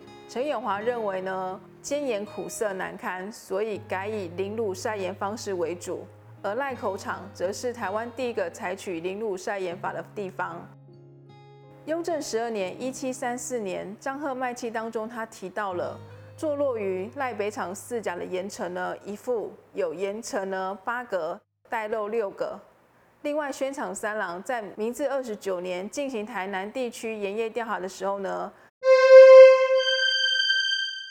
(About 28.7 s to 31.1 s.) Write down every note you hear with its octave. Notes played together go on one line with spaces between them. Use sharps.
C5
G6